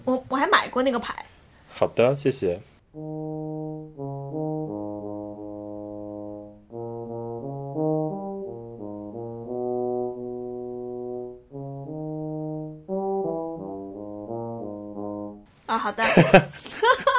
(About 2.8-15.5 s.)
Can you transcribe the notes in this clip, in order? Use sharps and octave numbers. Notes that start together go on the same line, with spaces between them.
D#3
C#3
D#3
G#2
G#2
G#2
A#2
A#2
C#3
D#3
G3
A#2
G#2
A#2
B2
B2
C#3
D#3
G3
E3
G2
G#2
A#2
G#2
G#2